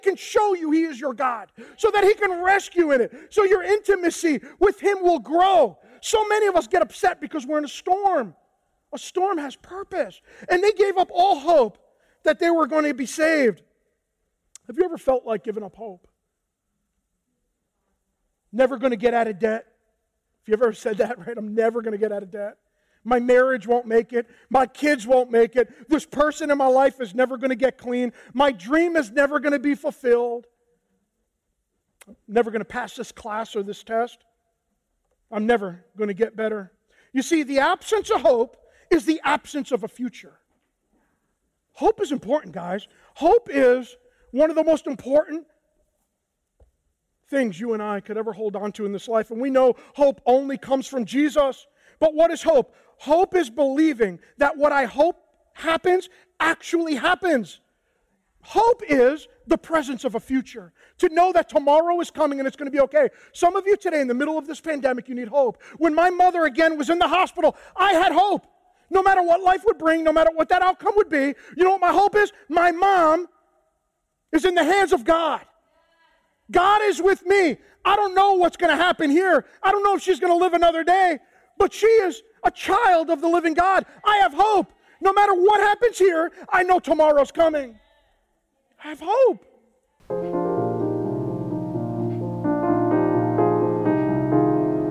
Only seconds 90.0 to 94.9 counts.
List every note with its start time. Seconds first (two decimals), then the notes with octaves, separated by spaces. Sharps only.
90.10 F3 G#4 C5
90.22 F4 G#4
90.33 F3 D4 F4
90.45 G4 A#4
90.57 A#2 F4 G#4
90.80 A#2 D#4 G4
91.04 C2
91.28 F3
91.39 F4
91.50 F3 D#4
91.74 A#2
91.98 A#1
92.21 F3
92.44 A#1 D4
92.63 F4
92.68 A#1 D#4
92.91 F3 D#4 G4
93.15 A#2
93.38 F3 F4 G#4
93.62 F3
93.85 C2 D#4 G4
94.08 C2
94.32 D#3 F4 G#4
94.55 C3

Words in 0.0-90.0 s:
can show you He is your God, so that He can rescue in it, so your intimacy with Him will grow. So many of us get upset because we're in a storm. A storm has purpose. And they gave up all hope that they were going to be saved. Have you ever felt like giving up hope? Never going to get out of debt. If you ever said that, right? I'm never going to get out of debt. My marriage won't make it. My kids won't make it. This person in my life is never going to get clean. My dream is never going to be fulfilled. I'm never going to pass this class or this test. I'm never going to get better. You see, the absence of hope is the absence of a future. Hope is important, guys. Hope is one of the most important things you and I could ever hold on to in this life. And we know hope only comes from Jesus. But what is hope? Hope is believing that what I hope happens actually happens. Hope is the presence of a future. To know that tomorrow is coming and it's going to be okay. Some of you today, in the middle of this pandemic, you need hope. When my mother again was in the hospital, I had hope. No matter what life would bring, no matter what that outcome would be, you know what my hope is? My mom is in the hands of God. God is with me. I don't know what's going to happen here. I don't know if she's going to live another day, but she is a child of the living God. I have hope. No matter what happens here, I know tomorrow's coming. I have hope.